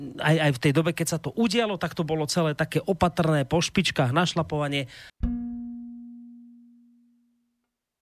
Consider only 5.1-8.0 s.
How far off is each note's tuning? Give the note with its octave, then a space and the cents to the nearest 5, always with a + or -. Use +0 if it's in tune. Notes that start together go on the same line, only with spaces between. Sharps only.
A#3 +40